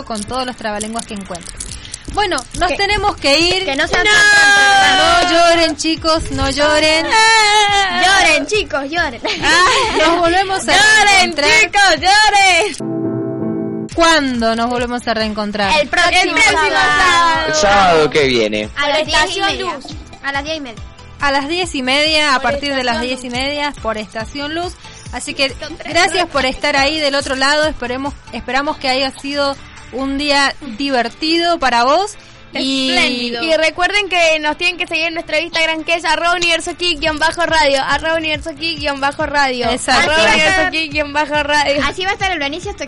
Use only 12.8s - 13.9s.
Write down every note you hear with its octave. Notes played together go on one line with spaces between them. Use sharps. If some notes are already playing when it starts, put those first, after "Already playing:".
Already playing: C3 E3 A3
C3 E3 A3
C3 E3 A3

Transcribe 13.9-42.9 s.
¿Cuándo nos volvemos a reencontrar? El próximo, El próximo El sábado. sábado que viene. A las diez y Estación media. Luz. A las diez y media. A las diez y media, a partir de las Estación diez y media, por Estación Luz. Así que gracias por estar ahí del otro lado. Esperemos, esperamos que haya sido un día divertido para vos. Y, Espléndido. Y recuerden que nos tienen que seguir en nuestro Instagram que es arroba universo bajo radio arroba universo bajo radio Exacto. arroba universo bajo radio Así va a estar el Benicio hasta